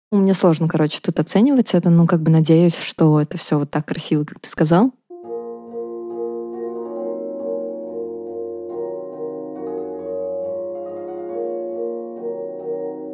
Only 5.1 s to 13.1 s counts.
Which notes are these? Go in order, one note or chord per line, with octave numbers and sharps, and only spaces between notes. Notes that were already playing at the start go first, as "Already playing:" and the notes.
Already playing: F4
A#2 F3 G#4
A#2 F3
A#2 F3 G#4
A#2 F3 F#4
F4
D#4
C#4
A#2 F#3 C4
A#2 F#3 C#4
F3
F#2
F#2 F3
C3 D#3 F#3 F4
C3 D#3 F#3
F#2 F3 F#4
G#4
G#4
F#2 F3 C#5
G#2 F3
F5
G#2 F3 D#5
F5
F#5
F5
A#2 F3 C#5
A#2 F3
C3 D#3 F#3
C3 D#3 F#3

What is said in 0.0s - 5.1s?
Мне сложно, короче, тут оценивать это, ну, как бы надеюсь, что это все вот так красиво, как ты сказал,